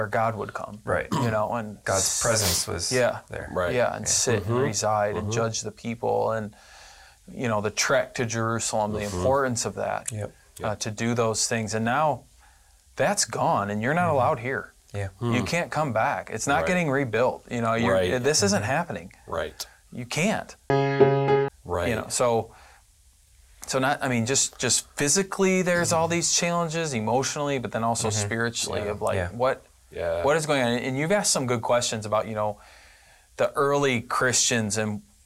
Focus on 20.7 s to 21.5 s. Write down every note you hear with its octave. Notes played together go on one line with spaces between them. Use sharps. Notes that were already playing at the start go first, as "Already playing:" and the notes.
Already playing: C#3 G#4
C#3
G#4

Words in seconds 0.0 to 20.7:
where God would come, Right. You know, and God's presence was Yeah. there. Right. yeah, and sit and reside and judge the people, and you know, the trek to Jerusalem, the importance of that, Yep. uh, to do those things, and now that's gone, and you're not allowed here. Yeah. You can't come back. It's not Right. getting rebuilt. You know, you're, Right. this isn't happening. Right. You can't.